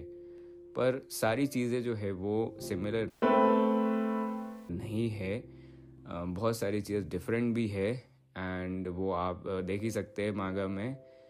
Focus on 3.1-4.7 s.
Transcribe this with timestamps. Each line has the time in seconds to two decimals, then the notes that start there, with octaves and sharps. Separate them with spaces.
3.22 A3 C4 B4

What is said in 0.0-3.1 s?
पर सारी चीज़ें जो है वो सिमिलर